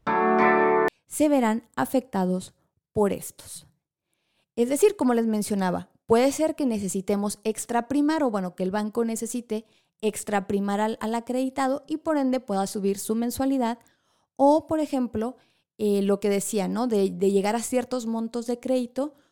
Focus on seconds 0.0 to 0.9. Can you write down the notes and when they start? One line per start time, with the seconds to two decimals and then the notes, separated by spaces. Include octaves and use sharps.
0.07 F#3 A3 D4 E4
0.38 D3 D4 D5 E5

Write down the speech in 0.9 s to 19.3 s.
se verán afectados por estos. Es decir, como les mencionaba, puede ser que necesitemos extraprimar o bueno, que el banco necesite extraprimar al, al acreditado y por ende pueda subir su mensualidad o, por ejemplo, eh, lo que decía, ¿no? De, llegar a ciertos montos de crédito,